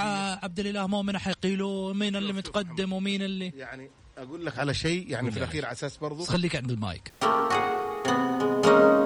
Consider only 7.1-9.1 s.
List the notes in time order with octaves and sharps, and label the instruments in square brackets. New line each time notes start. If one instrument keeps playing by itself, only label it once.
[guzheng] A3 A#3 E4 G4
F#4 G#4 F#5
C3 B3
G#3
G#3 A#3 C#4 D#4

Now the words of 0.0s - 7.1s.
آه عبد الإله مؤمن حيقيلوا مين اللي متقدم ومين اللي يعني أقول لك على شيء يعني في الأخير على أساس برضو. خليك عند المايك.